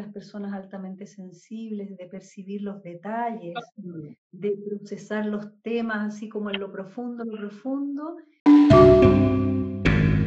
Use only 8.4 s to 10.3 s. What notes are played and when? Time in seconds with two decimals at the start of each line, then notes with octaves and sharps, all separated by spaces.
8.46 D4
8.70 C2 G2 F#4 E5
9.02 G2 C4
9.85 G#1 F#2 A#2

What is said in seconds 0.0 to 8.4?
las personas altamente sensibles de percibir los detalles, de procesar los temas así como en lo profundo, lo profundo,